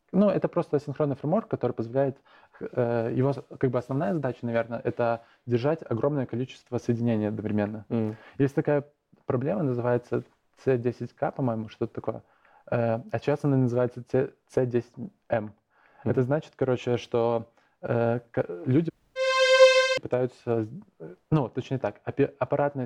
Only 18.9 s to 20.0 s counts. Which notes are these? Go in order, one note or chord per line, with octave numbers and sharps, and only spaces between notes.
C5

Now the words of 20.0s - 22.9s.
пытаются, ну, точнее так, аппаратные